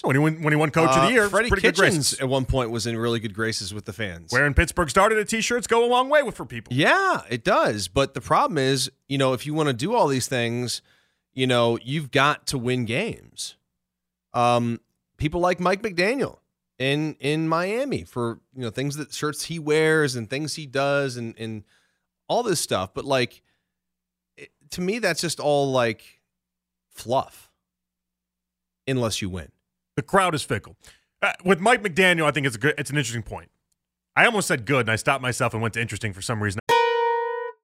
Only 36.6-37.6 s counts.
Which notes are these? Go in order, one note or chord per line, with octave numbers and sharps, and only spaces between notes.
A#4 B4